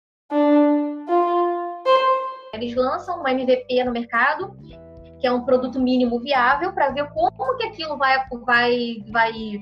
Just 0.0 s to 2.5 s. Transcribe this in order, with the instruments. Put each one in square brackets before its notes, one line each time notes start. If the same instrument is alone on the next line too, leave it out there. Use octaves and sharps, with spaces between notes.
[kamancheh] D4
F4
C5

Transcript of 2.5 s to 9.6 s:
Eles lançam um MVP no mercado, que é um produto mínimo viável, para ver como que aquilo vai, vai, vai